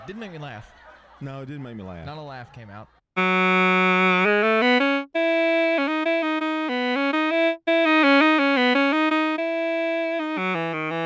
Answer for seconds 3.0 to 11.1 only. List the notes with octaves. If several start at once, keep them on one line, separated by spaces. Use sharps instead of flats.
F#3
G#3
A3
B3
C#4
E4
C#4
D#4
E4
D#4
D#4
B3
C#4
D#4
E4
E4
D#4
C#4
D#4
C#4
B3
C#4
D#4
D#4
E4
D#4
F#3
E3
D#3
E3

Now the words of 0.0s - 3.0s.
Didn't make me laugh. No, it didn't make me laugh. Not a laugh came out.